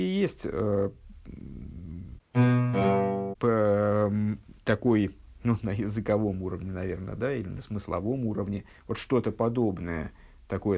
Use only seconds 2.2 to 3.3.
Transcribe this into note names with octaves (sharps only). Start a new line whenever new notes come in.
B2
G2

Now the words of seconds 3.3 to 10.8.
такой, ну, на языковом уровне, наверное, да, или на смысловом уровне, вот что-то подобное, такое